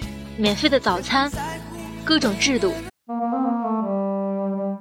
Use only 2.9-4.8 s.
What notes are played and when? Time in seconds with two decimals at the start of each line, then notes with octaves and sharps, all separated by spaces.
3.09 A#3
3.20 A#3
3.33 C4
3.45 A#3
3.63 A3
3.81 G3
4.55 G3